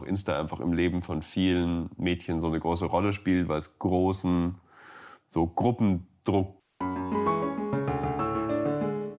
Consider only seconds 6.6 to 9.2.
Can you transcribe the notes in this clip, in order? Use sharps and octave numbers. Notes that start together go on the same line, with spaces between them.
F#2 B5
F#2
G#3 B5
E3 C#6
C#4
G#3
C#3
D2
D2
A2 E6
A2
D4
D3
G#3